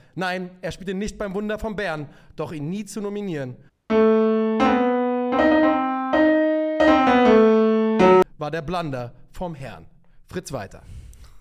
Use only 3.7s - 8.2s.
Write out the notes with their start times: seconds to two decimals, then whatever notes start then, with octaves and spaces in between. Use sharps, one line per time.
3.90 A3
4.60 C4
4.65 B3
5.32 C4
5.39 D#4
5.51 D#4
5.63 C4
6.13 D#4
6.80 D#4
6.87 C4
7.07 B3
7.25 A3
7.99 F#3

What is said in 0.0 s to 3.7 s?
Nein, er spielte nicht beim Wunder vom Bern, doch ihn nie zu nominieren,